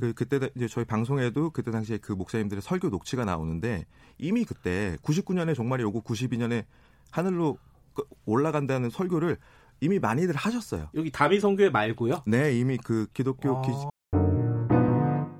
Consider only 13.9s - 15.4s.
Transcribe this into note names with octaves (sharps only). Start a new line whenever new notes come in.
F#2 D3 F#3 A#3 D#4
B2
A#2
G#2 B2 F3 B3 D4
B2
D3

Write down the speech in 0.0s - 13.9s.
그 그때 이제 저희 방송에도 그때 당시에 그 목사님들의 설교 녹취가 나오는데 이미 그때 99년에 종말이 오고 92년에 하늘로 그 올라간다는 설교를 이미 많이들 하셨어요. 여기 다미 성교회 말고요? 네, 이미 그 기독교 아.